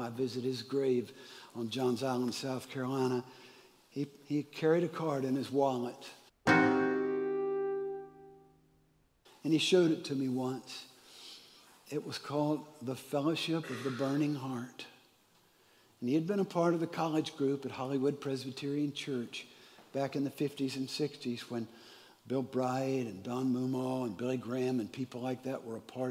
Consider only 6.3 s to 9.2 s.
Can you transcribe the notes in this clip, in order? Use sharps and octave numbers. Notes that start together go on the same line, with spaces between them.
D#3 C4 F#4 G4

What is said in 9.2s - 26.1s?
and he showed it to me once. It was called The Fellowship of the Burning Heart. And he had been a part of the college group at Hollywood Presbyterian Church back in the 50s and 60s when Bill Bright and Don Moomaw and Billy Graham and people like that were a part